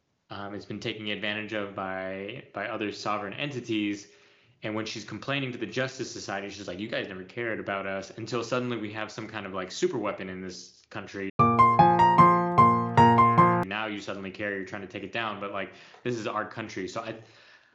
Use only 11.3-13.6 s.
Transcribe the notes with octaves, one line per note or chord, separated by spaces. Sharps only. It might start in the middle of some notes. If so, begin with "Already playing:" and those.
A#2 D6
C6
F3 G#5
A#5
F3 C6
A#2 C6
A#2 A#5
C6
F3 C6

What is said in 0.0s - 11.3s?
Um, it's been taken advantage of by by other sovereign entities. And when she's complaining to the Justice Society, she's like, "You guys never cared about us until suddenly we have some kind of like super weapon in this country.